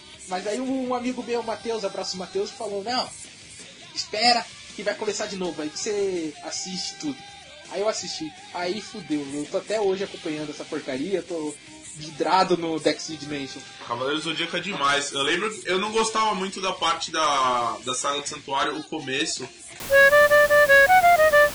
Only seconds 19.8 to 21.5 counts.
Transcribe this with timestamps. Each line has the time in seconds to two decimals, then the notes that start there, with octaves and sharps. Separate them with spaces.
19.91 C#5
20.11 D5
20.30 D5
20.49 D5
20.68 C#5
20.88 F#5
21.02 F5
21.17 D#5
21.32 D5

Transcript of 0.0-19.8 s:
Mas aí um amigo meu, Matheus, abraço Matheus, falou, não, espera que vai começar de novo, aí você assiste tudo. Aí eu assisti, aí fudeu, eu tô até hoje acompanhando essa porcaria, tô vidrado no Dex Dimension. Cavaleiros do Zodíaco é demais. Eu lembro, eu não gostava muito da parte da, da saga do santuário, o começo,